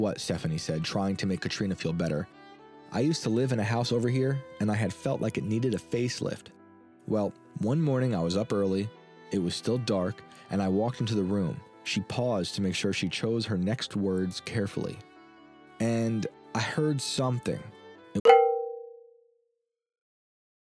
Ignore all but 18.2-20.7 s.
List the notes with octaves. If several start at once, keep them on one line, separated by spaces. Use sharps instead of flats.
A#4 B4 G5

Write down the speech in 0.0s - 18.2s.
what, Stephanie said, trying to make Katrina feel better. I used to live in a house over here, and I had felt like it needed a facelift. Well, one morning I was up early, it was still dark, and I walked into the room. She paused to make sure she chose her next words carefully and I heard something. It